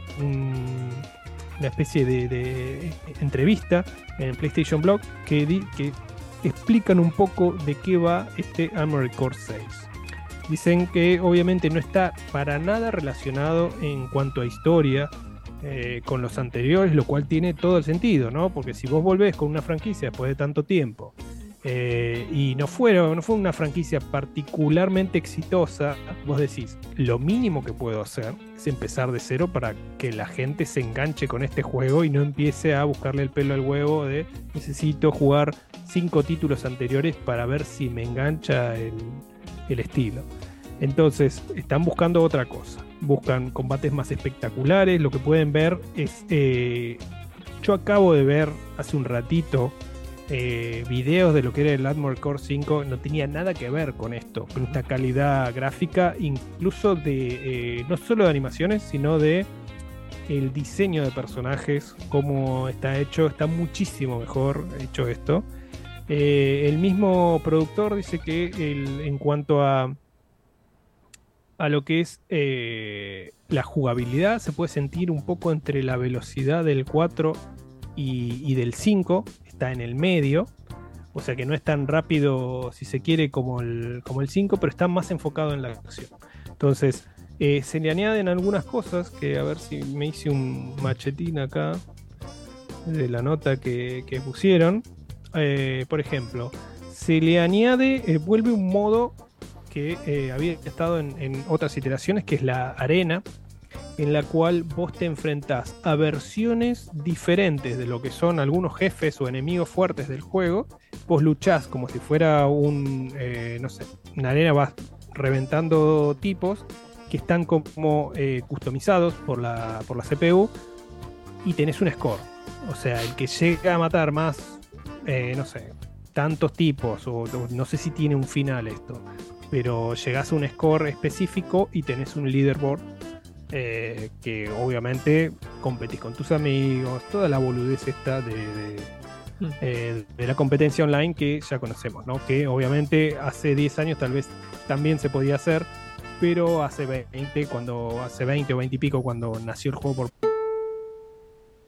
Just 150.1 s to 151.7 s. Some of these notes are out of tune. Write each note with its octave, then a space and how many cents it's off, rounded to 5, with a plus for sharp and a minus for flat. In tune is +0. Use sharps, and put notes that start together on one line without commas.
A4 +5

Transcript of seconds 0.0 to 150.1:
un- una especie de, entrevista en PlayStation Blog que explican un poco de qué va este Armored Core 6. Dicen que obviamente no está para nada relacionado en cuanto a historia eh, con los anteriores, lo cual tiene todo el sentido, ¿no? Porque si vos volvés con una franquicia después de tanto tiempo eh, y no, fueron, no fue una franquicia particularmente exitosa, vos decís, lo mínimo que puedo hacer es empezar de cero para que la gente se enganche con este juego y no empiece a buscarle el pelo al huevo de necesito jugar cinco títulos anteriores para ver si me engancha el, estilo. Entonces, están buscando otra cosa. Buscan combates más espectaculares. Lo que pueden ver es. eh, yo acabo de ver hace un ratito eh, videos de lo que era el Armored Core 5. No tenía nada que ver con esto, con esta calidad gráfica, incluso de. eh, no solo de animaciones, sino de el diseño de personajes, cómo está hecho, está muchísimo mejor hecho esto. Eh, el mismo productor dice que en cuanto a, a lo que es eh, la jugabilidad, se puede sentir un poco entre la velocidad del 4 y, del 5, está en el medio. O sea que no es tan rápido, si se quiere, como el, como el 5, pero está más enfocado en la acción. Entonces, eh, se le añaden algunas cosas que a ver si me hice un machetín acá de la nota que pusieron. Eh, por ejemplo, se le añade, eh, vuelve un modo que eh, había estado en, otras iteraciones, que es la arena, en la cual vos te enfrentás a versiones diferentes de lo que son algunos jefes o enemigos fuertes del juego. Vos luchás como si fuera un, no sé, una arena, vas reventando tipos que están como customizados por la, por la CPU y tenés un score. O sea, el que llega a matar más, eh, no sé, tantos tipos, o, o no sé si tiene un final esto, pero llegás a un score específico y tenés un leaderboard eh, que obviamente competís con tus amigos, toda la boludez esta de, de- eh, de la competencia online que ya conocemos, ¿no? Que obviamente hace 10 años tal vez también se podía hacer, pero hace 20, cuando hace 20 o 20 y pico, cuando nació el juego por